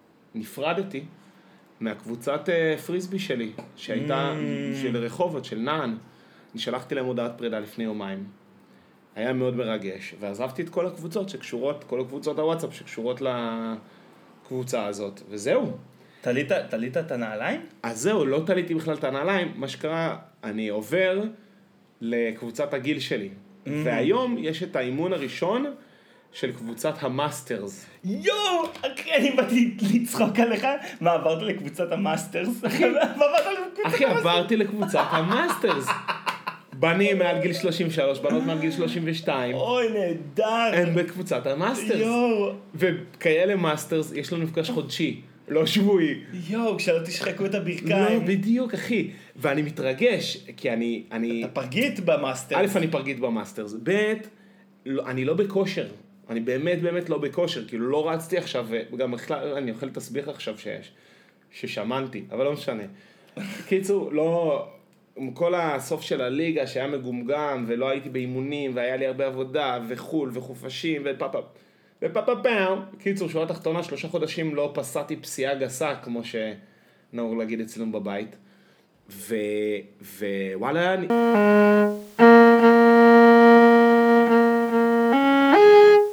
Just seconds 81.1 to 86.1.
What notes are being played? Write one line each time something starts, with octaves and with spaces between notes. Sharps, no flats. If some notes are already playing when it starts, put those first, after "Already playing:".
Already playing: A#3
G#3
A#3
A#3
A#3
A#3
C#4
G#4